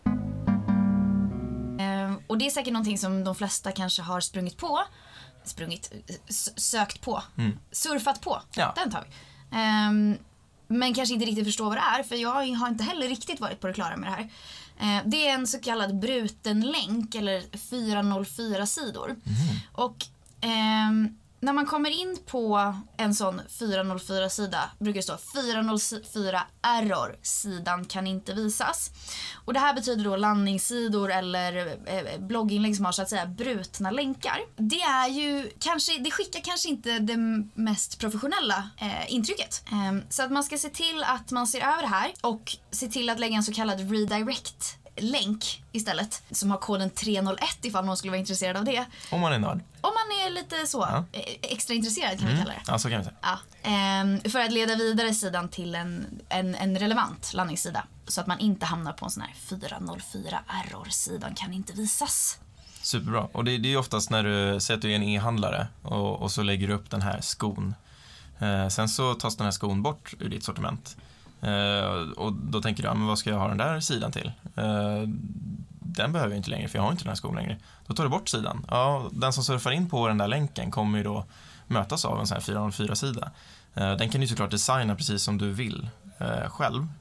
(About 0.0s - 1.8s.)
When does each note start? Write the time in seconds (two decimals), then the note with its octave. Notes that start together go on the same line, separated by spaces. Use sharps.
0.06 G#1 G#3 B3
0.47 G#2 G3 A#3
0.68 G3 A#3
0.89 C#2
1.31 B2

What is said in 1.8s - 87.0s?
och det är säkert någonting som de flesta kanske har sprungit på, sprungit, sökt på, Mm. surfat på, Ja. den tar vi. Men kanske inte riktigt förstår vad det är, för jag har inte heller riktigt varit på det klara med det här. Eh, det är en så kallad bruten länk, eller 404-sidor. Och ehm, när man kommer in på en sån 404-sida brukar det stå 404 error, sidan kan inte visas. Och det här betyder då landningssidor eller eh, blogginlägg som har så att säga brutna länkar. Det är ju kanske, det skickar kanske inte det mest professionella eh, intrycket. Eh, så att man ska se till att man ser över det här och se till att lägga en så kallad redirect länk istället som har koden 301 ifall någon skulle vara intresserad av det. Om man är nörd. Om man är lite så, Ja. eh, extra intresserad kan vi kalla det. Ja, så kan vi säga. Ja, ehm, för att leda vidare sidan till en, en, en relevant landningssida. Så att man inte hamnar på en sån här 404 error, sidan kan inte visas. Superbra. Och det, det är oftast när du säger att du är en e-handlare och, och så lägger du upp den här skon. Eh, sen så tas den här skon bort ur ditt sortiment. Eh, och då tänker du, ja, men vad ska jag ha den där sidan till? Eh, den behöver jag inte längre för jag har inte den här skon längre. Då tar du bort sidan. Ja, den som surfar in på den där länken kommer ju då mötas av en sån här 404-sida. Eh, den kan du såklart designa precis som du vill eh, själv.